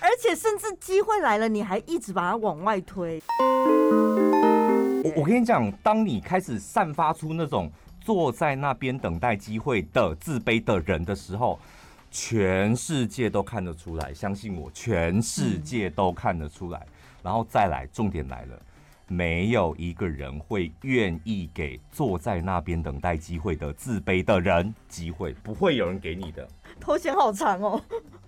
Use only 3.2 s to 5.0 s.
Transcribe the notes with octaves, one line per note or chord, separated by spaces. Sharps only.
A#5
C4 C5 C6
D#4 A4
A3
D#4 G4
A5
A3 A#4 A#5
C4 G4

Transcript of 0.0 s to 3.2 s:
而且甚至机会来了，你还一直把它往外推。